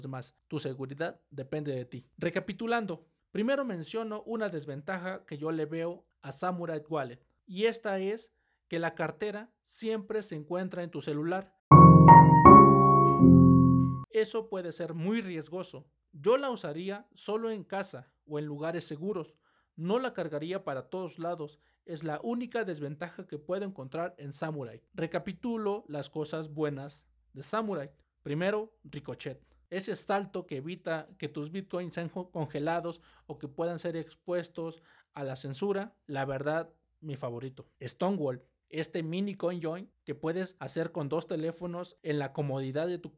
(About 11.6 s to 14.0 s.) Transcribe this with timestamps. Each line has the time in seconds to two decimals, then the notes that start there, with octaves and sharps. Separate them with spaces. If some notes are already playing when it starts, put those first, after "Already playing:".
11.71 F2 C3 D#3 C#6
12.08 A#5
12.45 C#2 C#3 G3 C#6
13.19 F2 C3 G3